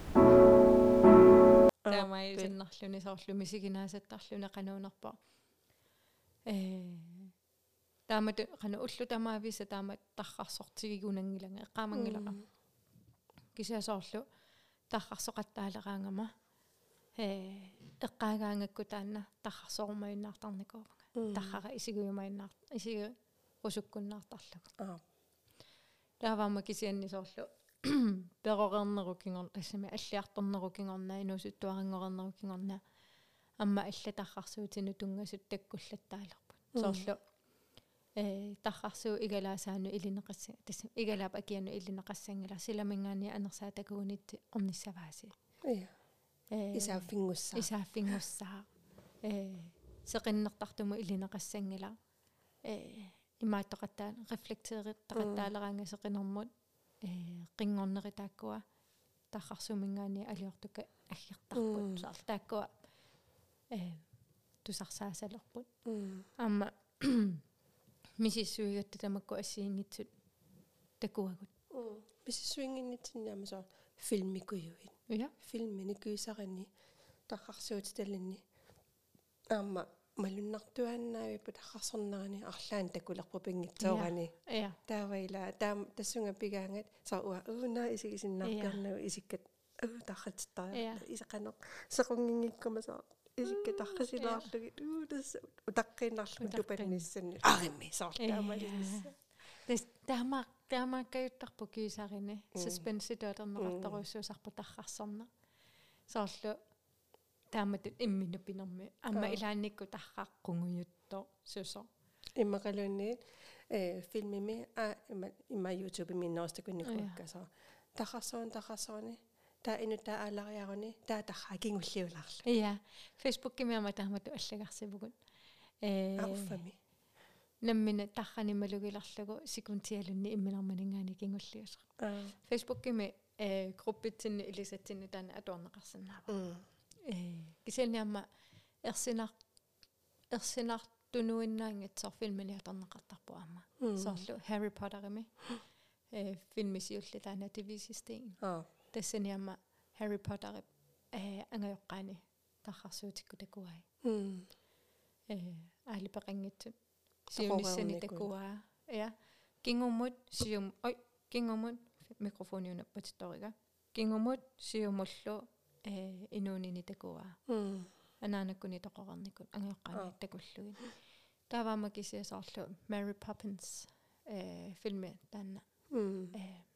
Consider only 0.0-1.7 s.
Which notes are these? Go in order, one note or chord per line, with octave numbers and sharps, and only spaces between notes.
B2 F#3 A3 C#4 E4
B2 F#3 A3 C#4 E4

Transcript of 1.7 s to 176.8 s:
taamaiusinnarluni soorlumi siginaasattarluni qanuunerpa э таамат қана уллу тамаависа таамат таррарсортигигунангилага эққаамангилара кисиасоорлу таррарсоқаттаалераангама э эққаагаангакку таанна таррарсорумаюннаартарникуувага таррара исигуйумайннаар исигу усуккуннаартарлугу аа тааваама кисианнисоорлу перорернерукингор ассами аллиарторнерукингорнаа инусуттуарангорернерукингорнаа амма аллатаррарсуутину тунгасут таккуллаттаалерпут соорлу تخصو إجلا سانو إلي نقص تسم إجلا بقي إنه إلي نقص إنجلا سيلا من غني أنا ساتا كونت أمني سباسي إيه إسافين غصة إسافين غصة سقن نقطعتم إلي نقص إنجلا إما تقطع رفلكتير تقتال رانغ سقن أمون قنغن رتاكوا تخصو من غني أليورتك أخير تقبل سالتاكوا تسخساسلربون أما мисиссуигатта тамакку ассиингитсут такуагут мисиссуингиннитсиннаама соо филмикуюин я филмини куисарани таррарсуутиталинни аама малуннартуаннаави путахарсернерани арлаан такулерпу пингитсоорани я тааваила таам тассунга пигаангат саа уа уна исигисиннаркернау исиккат уу тархаттаа исақанеқ сеқунгингиккума саа исикка тархасилаарлугит уу тасса утаққиннарлу тупанниссани аримми саортаамалисса тэс таама таамааккаюттарпу кисарини суспенситуатернеқартаруйссуусарпу таррарсерна соорлу таамат иммину пинерми амма илаанникку таррааққунгуйутто сусо иммақалуунниит э филмими а има има youtube минноостакунникуаккасо таррарсуун таррарсууни таа ину таа аалариаруни таа тарраагингуллиулаарла ия фейсбук кимиама таамату аллагарсивгут э ауффами наммина таррани малугиларлугу секунтиалунни имминерманингаани кингуллиусер фейсбук кими э группитсинни илисатсинни таана атуарнеқарсинаава кисианиамма ерсинар ерсинартунуиннаангатсор филмини аторнеқартарпу аама соорлу Harry Potter-ими э филмисиулли таана TV-систем аа тассаниамма Harry Potter э ангайоққаани таррарсуутикку такуай м э аали пеқангитсут сиунissani такуаа я кингуммут сиум ой кингуммут микрофониуна патитторига кингуммут сиумуллу э инуунини такуаа анаанаккуни тоқорерникут ангиоққаани такуллугин тааваама кисиасоорлу Mary Poppins э филми таанна э